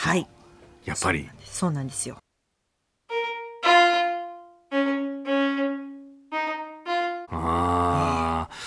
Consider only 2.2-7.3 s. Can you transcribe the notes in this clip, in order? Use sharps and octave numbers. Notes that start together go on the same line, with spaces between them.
A#4
F4
C#4
C#4
D#4
F4